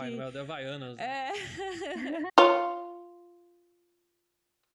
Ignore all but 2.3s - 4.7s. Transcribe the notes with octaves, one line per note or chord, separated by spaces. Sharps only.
F4 C#5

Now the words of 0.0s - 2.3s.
Papai Noel de Havaianas. né? É,